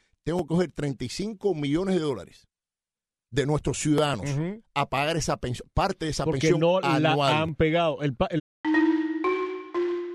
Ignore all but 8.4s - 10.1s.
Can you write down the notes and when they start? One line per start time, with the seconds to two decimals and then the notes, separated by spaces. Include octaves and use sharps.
8.65 D#4
8.74 E4
9.24 F#4
9.74 F4